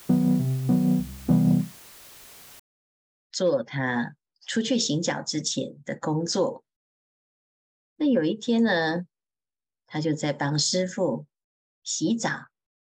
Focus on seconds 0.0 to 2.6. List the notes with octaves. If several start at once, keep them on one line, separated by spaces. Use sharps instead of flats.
D#3 F#3 B3
C3
D#3 F#3 B3
C2
C3 E3 G3 B3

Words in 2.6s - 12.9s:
做他出去行脚之前的工作。那有一天呢，他就在帮师父洗澡